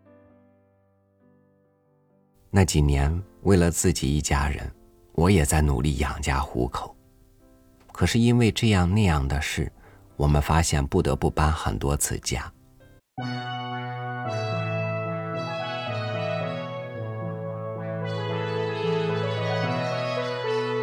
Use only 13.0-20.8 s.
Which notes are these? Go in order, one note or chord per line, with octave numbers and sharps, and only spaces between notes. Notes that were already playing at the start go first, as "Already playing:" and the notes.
B2 F#5
B2
A2 E5
E3
A2
E3
B2 E5
G#5
F#5
E5
A2 D#5
F#5
E3 E5
E5
B2 C#5
A2
E3
A2
E3
A2 B4
G#4
E3 A4
B4
A2 A4
G#4
E3 A4
G#4
A2 B4
C#5
E3 D#5
F#5
B2 E5
D#5
C#5
C#5
B2 B4
A4